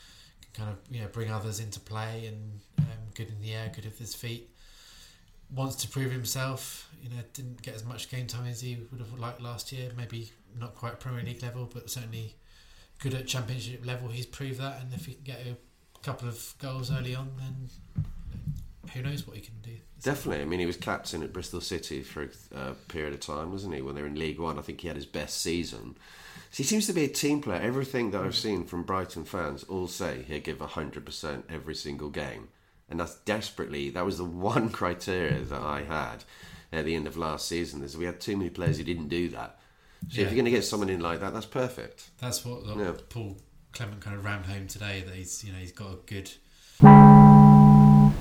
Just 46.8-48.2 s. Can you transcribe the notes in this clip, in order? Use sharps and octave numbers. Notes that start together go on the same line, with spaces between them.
D3 G#3 G5 B5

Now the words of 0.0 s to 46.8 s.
kind of you know bring others into play and um, good in the air, good with his feet. Wants to prove himself. You know, didn't get as much game time as he would have liked last year. Maybe not quite Premier League level, but certainly good at Championship level. He's proved that, and if he can get a couple of goals early on, then who knows what he can do. Definitely. I mean, he was captain at Bristol City for a uh, period of time, wasn't he? When they were in League One, I think he had his best season. So he seems to be a team player. Everything that I've seen from Brighton fans all say he'll give hundred percent every single game, and that's desperately. That was the one criteria that I had at the end of last season. Is we had too many players who didn't do that. So Yeah. if you're going to get someone in like that, that's perfect. That's what like, Yeah. Paul Clement kind of rammed home today. That he's you know he's got a good